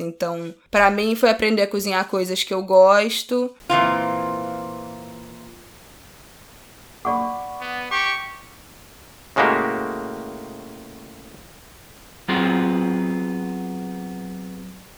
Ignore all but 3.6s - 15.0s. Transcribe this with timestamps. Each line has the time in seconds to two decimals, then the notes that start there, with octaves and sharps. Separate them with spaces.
3.69 A#2 E3 C4 F4
7.05 D5 F#5 B5 C#6 D6
7.61 B3
7.91 G4 C#6
9.36 A2 C#3 G#3 A#3 F#4 G4
12.28 F#3 B3 C4 F4 G#4